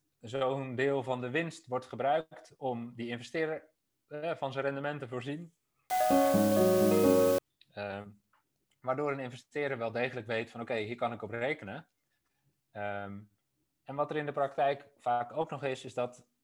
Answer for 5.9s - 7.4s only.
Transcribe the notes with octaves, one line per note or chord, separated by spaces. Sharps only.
F#5
D#5
C#4 C#5
G#2
C#5
F#3 D#5
G#2
A#4
C#4 C#5
C#5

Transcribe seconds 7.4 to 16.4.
Uh, waardoor een investeerder wel degelijk weet van oké, hier kan ik op rekenen. Ehm, en wat er in de praktijk vaak ook nog is, is dat